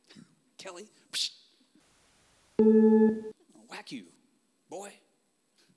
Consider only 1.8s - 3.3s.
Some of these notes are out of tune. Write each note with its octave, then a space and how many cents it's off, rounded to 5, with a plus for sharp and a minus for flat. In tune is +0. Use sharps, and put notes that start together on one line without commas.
A3 +5 A4 -40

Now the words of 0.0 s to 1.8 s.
Kelly, psh,